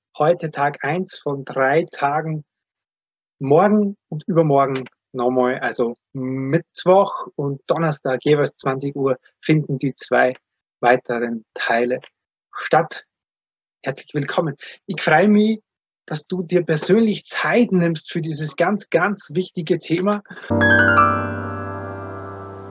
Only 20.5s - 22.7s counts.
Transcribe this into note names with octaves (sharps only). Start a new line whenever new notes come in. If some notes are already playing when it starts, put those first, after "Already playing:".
Already playing: G2 E3 G3 A#3 D4
G#6
G6
F#6
F6
D6 E6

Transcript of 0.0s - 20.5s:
Heute Tag eins von drei Tagen. Morgen und übermorgen nochmal, also Mittwoch und Donnerstag jeweils 20 Uhr finden die zwei weiteren Teile statt. Herzlich willkommen. Ich freue mich, dass du dir persönlich Zeit nimmst für dieses ganz, ganz wichtige Thema.